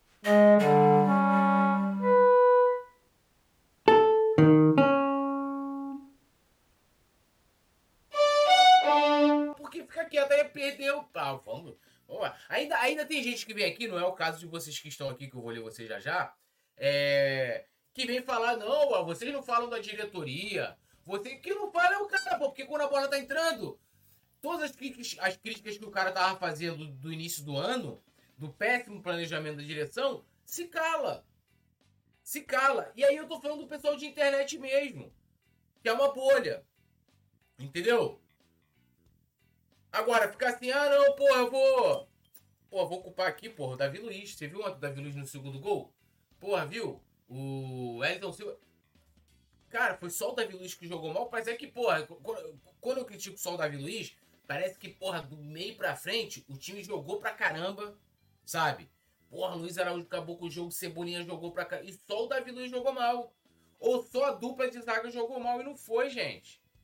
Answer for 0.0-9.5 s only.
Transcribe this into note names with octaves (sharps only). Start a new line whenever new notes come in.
G#3 D#5
D3 G3
C#4
B4
A4
D#3
C#4
D5
F#5
D4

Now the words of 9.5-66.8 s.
porque fica quieto, aí perdeu. Ah, vamos. Ainda, ainda tem gente que vem aqui, não é o caso de vocês que estão aqui, que eu vou ler vocês já já. É, que vem falar, não, vocês não falam da diretoria. Você que não fala é o cara, pô, porque quando a bola tá entrando, todas as críticas, as críticas que o cara tava fazendo do, do início do ano, do péssimo planejamento da direção, se cala. Se cala. E aí eu tô falando do pessoal de internet mesmo. Que é uma bolha. Entendeu? Agora, ficar assim, ah não, porra, eu vou. Pô, vou ocupar aqui, porra, o Davi Luiz. Você viu ontem o Davi Luiz no segundo gol? Porra, viu? O Elton Silva. Cara, foi só o Davi Luiz que jogou mal. Mas é que, porra, quando eu critico só o Davi Luiz, parece que, porra, do meio pra frente, o time jogou pra caramba, sabe? Porra, Luiz Araújo acabou com o jogo, Cebolinha jogou pra caramba. E só o Davi Luiz jogou mal. Ou só a dupla de zaga jogou mal e não foi, gente.